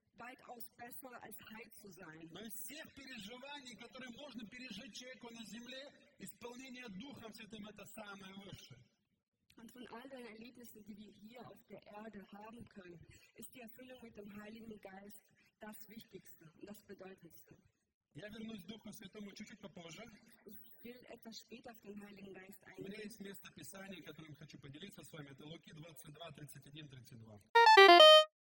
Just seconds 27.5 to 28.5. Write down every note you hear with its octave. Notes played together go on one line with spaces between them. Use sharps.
A#4
A5
G4
F4
D#5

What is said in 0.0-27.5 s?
weitaus besser als high zu sein. Но из всех переживаний, которые можно пережить человеку на земле, исполнение Духом Святым – это самое высшее. Und von all den Erlebnissen, die wir hier auf der Erde haben können, ist die Erfüllung mit dem Heiligen Geist das Wichtigste und das Bedeutendste. Я вернусь к Духу Святому чуть-чуть попозже. Ich will etwas später auf den Heiligen Geist У меня eingehen. есть место Писания, которым хочу поделиться с вами. Это Луки 22, 31, 32.